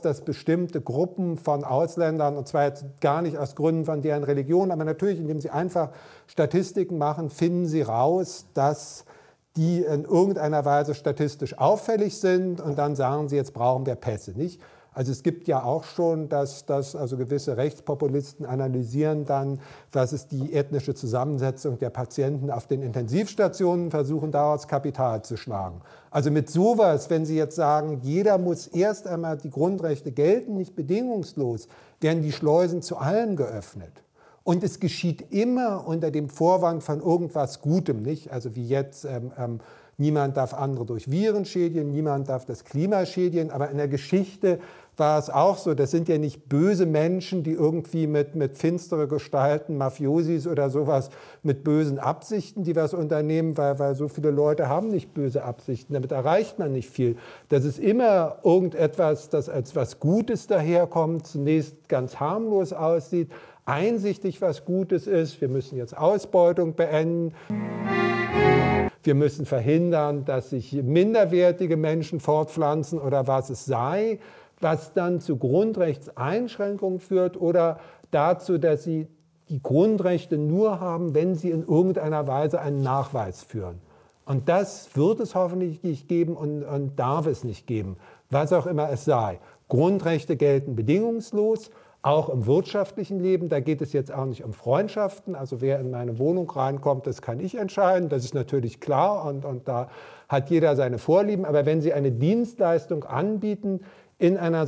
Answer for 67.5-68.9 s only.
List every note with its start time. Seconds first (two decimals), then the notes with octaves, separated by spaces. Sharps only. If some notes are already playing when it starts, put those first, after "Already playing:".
Already playing: A#2 F3 G#3
67.85 F4 G4
68.31 E2 C3 D#3 G#3 F#4 G#4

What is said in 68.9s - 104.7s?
Wir müssen verhindern, dass sich minderwertige Menschen fortpflanzen oder was es sei, was dann zu Grundrechtseinschränkungen führt oder dazu, dass sie die Grundrechte nur haben, wenn sie in irgendeiner Weise einen Nachweis führen. Und das wird es hoffentlich nicht geben und, und darf es nicht geben, was auch immer es sei. Grundrechte gelten bedingungslos auch im wirtschaftlichen Leben, da geht es jetzt auch nicht um Freundschaften. Also wer in meine Wohnung reinkommt, das kann ich entscheiden. Das ist natürlich klar und, und da hat jeder seine Vorlieben. Aber wenn Sie eine Dienstleistung anbieten, in einer